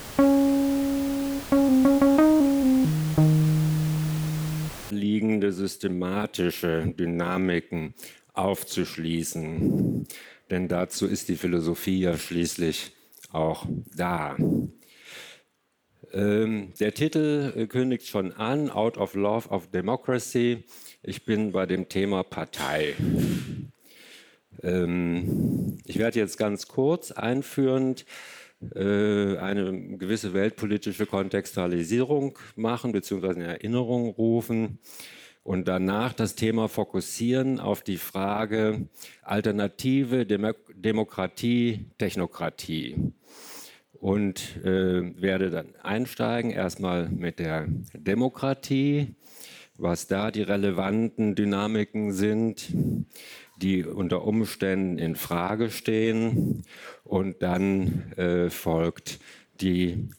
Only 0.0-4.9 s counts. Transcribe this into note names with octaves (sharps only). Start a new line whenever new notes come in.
C#4
C#4
C4
C#4
C#4
D#4
C#4
C4
D#3
D#3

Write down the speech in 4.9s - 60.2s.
liegende systematische Dynamiken aufzuschließen. Denn dazu ist die Philosophie ja schließlich auch da. Ähm, der Titel äh, kündigt schon an, Out of Love of Democracy. Ich bin bei dem Thema Partei. Ähm, ich werde jetzt ganz kurz einführend eine gewisse weltpolitische Kontextualisierung machen bzw. in Erinnerung rufen und danach das Thema fokussieren auf die Frage Alternative Demo Demokratie, Technokratie. Und äh, werde dann einsteigen erstmal mit der Demokratie, was da die relevanten Dynamiken sind, die unter Umständen in Frage stehen. Und dann äh, folgt die